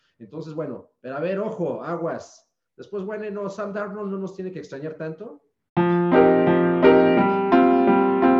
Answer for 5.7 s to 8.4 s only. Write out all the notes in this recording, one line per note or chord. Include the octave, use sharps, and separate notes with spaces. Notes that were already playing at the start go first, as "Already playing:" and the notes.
F3
C4 D#4 G4 A#4
F3
C4 D#4 G4 A#4
G3
C4 F4
G3
C4 F4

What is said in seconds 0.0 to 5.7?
Entonces, bueno, pero a ver, ojo, aguas. Después, bueno, no, Sam Darnold no nos tiene que extrañar tanto.